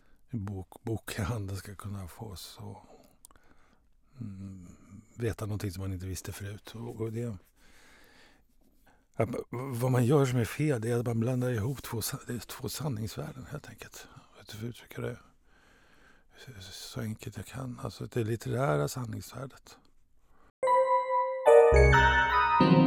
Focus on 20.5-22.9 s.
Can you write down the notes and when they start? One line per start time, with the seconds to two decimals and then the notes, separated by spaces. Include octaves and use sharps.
20.63 C5 B5
21.46 A#4 D5 D#5 F#5 A5
21.72 C2 G#4 C#7
21.92 A#5 E6 F#6 G6 A6
22.30 A#5 B5 D#6
22.60 B2 D#3 F3 F#3 C4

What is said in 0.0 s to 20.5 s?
bok, bok i handen ska kunna få så mm, veta någonting som man inte visste förut. Och, och det, att, vad man gör som är fel det är att man blandar ihop två, två sanningsvärden helt enkelt. Jag uttrycka det så enkelt jag kan. Alltså det litterära sanningsvärdet